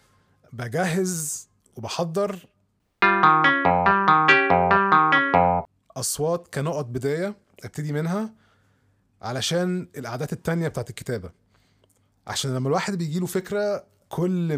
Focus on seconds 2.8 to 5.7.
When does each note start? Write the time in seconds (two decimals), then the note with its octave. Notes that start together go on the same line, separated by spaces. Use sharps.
3.02 G3 F4
3.23 D#3
3.44 C#4
3.65 F2
3.86 G3
4.08 D#3
4.28 C#4 G4
4.50 F2
4.71 G3
4.92 D#3
5.12 C#4
5.34 F2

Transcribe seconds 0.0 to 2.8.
بجهز وبحضر